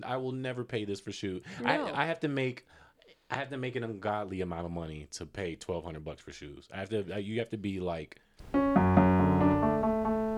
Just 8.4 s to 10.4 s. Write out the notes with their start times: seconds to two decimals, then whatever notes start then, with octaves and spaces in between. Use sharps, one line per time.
8.54 C#4
8.76 F#2
8.97 F#2
9.19 D3
9.41 D4
9.62 A3
9.83 A3
10.05 A3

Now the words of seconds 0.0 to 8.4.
I will never pay this for shoe. No. I I have to make. I have to make an ungodly amount of money to pay twelve hundred bucks for shoes. I have to. You have to be like.